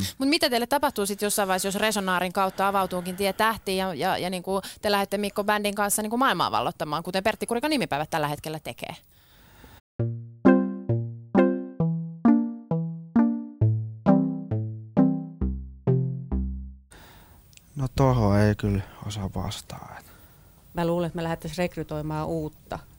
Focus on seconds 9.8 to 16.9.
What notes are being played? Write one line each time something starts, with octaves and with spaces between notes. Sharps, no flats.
A#2
G3 C4 F4 C5
A#2
G3 C4 F4 C5
E3
A#3 D4
E3
A#3 D4
A2
E3 G3 C4
A2
E3 G3 C4
C2
C3 F3
C2